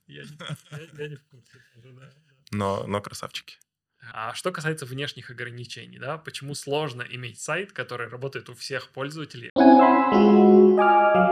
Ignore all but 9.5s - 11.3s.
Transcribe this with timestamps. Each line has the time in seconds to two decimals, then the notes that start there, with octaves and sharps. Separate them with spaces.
9.56 C4 C#4 E4 F#5 G#5
9.79 B5 C6 E6
10.12 G#3 F4 F#4
10.78 D#5 G#5 D6 F6
11.15 F#3 F5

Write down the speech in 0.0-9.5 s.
Я не, я, я не в курсе. Но, но красавчики. А что касается внешних ограничений, да, почему сложно иметь сайт, который работает у всех пользователей